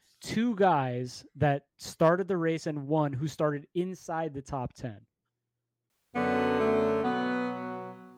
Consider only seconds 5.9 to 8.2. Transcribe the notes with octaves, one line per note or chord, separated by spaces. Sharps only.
F#2 D3 F#3 B3
A3
B2 F#3 B3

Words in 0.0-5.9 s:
two guys that started the race and won who started inside the top 10.